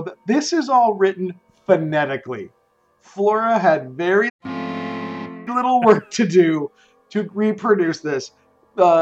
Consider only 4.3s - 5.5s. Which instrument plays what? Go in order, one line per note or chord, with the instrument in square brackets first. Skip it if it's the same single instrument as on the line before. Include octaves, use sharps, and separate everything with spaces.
[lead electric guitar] G#2 C#4 [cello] F3 A3 [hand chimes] C4 F5 [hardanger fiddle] F4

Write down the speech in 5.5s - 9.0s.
little work to do to reproduce this. The